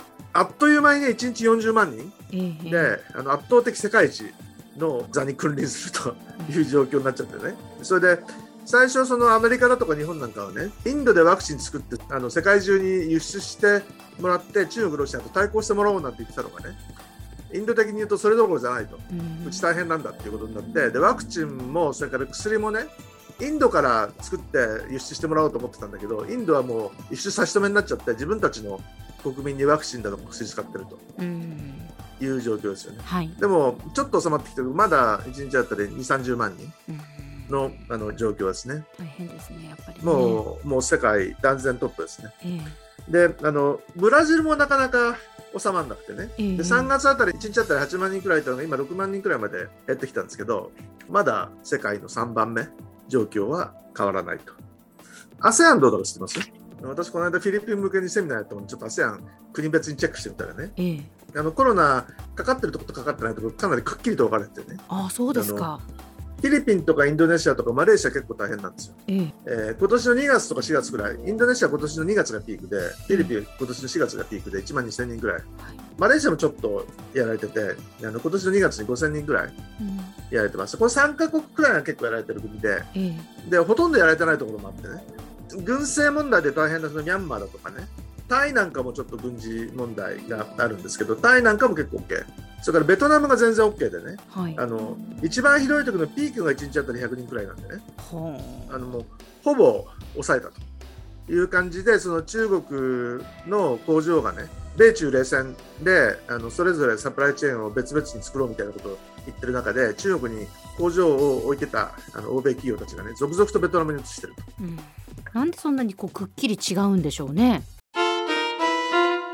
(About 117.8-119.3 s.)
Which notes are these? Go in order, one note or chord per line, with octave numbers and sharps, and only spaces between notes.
F4 A4
D#4 A#4
E4 B4
F4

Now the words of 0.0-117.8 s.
あっという間にね1日40万人、え、であの圧倒的世界一 の座に君臨するという状況になっちゃってね。それで最初そのアメリカだとか日本なんかはねインドでワクチン作ってあの世界中に輸出してもらって中国ロシアと対抗してもらおうなんて言ってたのがねインド的に言うとそれどころじゃないと、うち大変なんだっていうことになってでワクチンもそれから薬もねインドから作って輸出してもらおうと思ってたんだけどインドはもう輸出差し止めになっちゃって自分たちの国民にワクチンだとか薬使ってると。いう状況ですよね、はい、でもちょっと収まってきてまだ1日あたり2 3 0万人、のあの状況ですね。大変ですね、やっぱり、ね、もう、もう世界断然トップですね。えー、で、あの、ブラジルもなかなか 収まらなくてね、えー、で3月あたり、1日あたり8万人くらいいたのが、今6万人くらいまで減ってきたんですけど、まだ世界の3番目、状況は変わらないと。ASEAN どうだか知ってます？私、この間フィリピン向けにセミナーやったのに、ちょっと ASEAN 国別にチェックしてみたらね、ええ、あのコロナかかってるところとかかってないところ、かなりくっきりと分かれててね、あそうですか。フィリピンとかインドネシアとかマレーシア結構大変なんですよ。ええ、えー今年の2月とか4月ぐらい、インドネシア今年の2月がピークで、フィリピン今年の4月がピークで1万2000人ぐらい、マレーシアもちょっとやられてて、あの今年の2月に5000人ぐらいうん。やられてます。この3カ国くらいが結構やられてる国で、え え、で、ほとんどやられてないところもあってね、軍政問題で大変なそのミャンマーだとかね、タイなんかもちょっと軍事問題があるんですけど、タイなんかも結構 OK。それからベトナムが全然 OK でね、はい。あの、一番ひどい時のピークが1日あたり100人くらいなんでね、あのもうほぼ抑えたという感じで、その中国の工場がね、米中冷戦であのそれぞれサプライチェーンを別々に作ろうみたいなことを言ってる中で、中国に工場を置いてたあの欧米企業たちがね、続々とベトナムに移してると。うん、なんでそんなにこうくっきり違うんでしょうね。